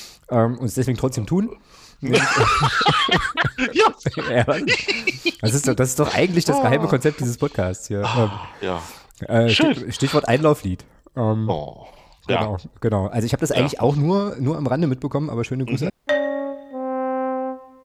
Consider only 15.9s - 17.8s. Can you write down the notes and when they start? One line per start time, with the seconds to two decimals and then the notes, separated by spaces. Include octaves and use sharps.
16.09 C#4 D5
16.73 C4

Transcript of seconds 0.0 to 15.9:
Ähm, und es deswegen trotzdem tun. ja. ja das, ist doch, das ist doch eigentlich das geheime Konzept dieses Podcasts hier. Ähm, ja. Äh, Stichwort Einlauflied. Ähm, oh. Genau, ja. genau. Also ich habe das eigentlich auch nur, nur am Rande mitbekommen, aber schöne Grüße mhm,